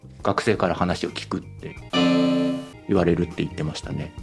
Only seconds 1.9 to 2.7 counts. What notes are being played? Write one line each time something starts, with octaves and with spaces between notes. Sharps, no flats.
F2 D3 F3 D5